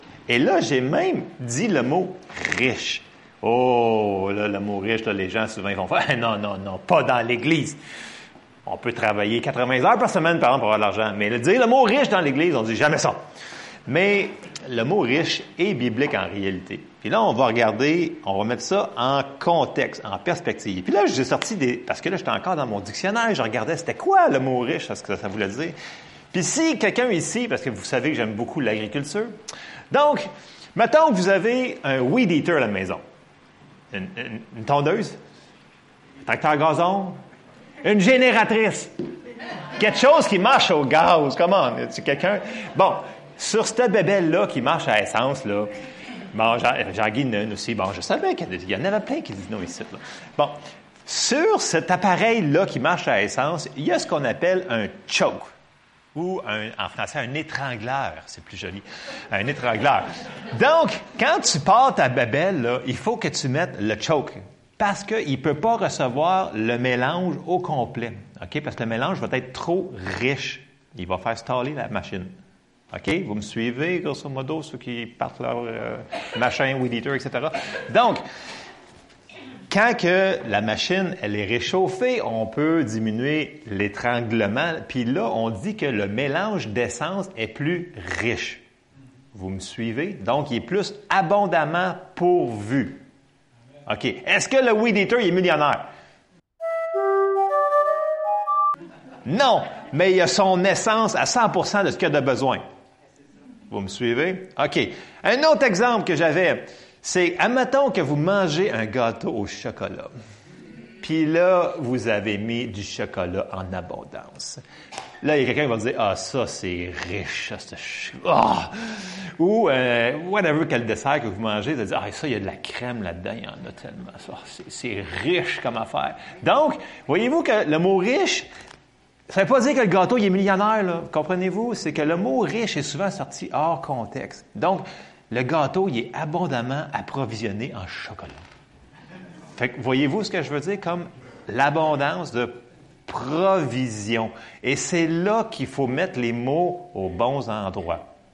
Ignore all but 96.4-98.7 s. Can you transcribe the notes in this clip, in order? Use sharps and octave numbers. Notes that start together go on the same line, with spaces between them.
E5
G4
G5
D5
D5
D#5
G#5
D6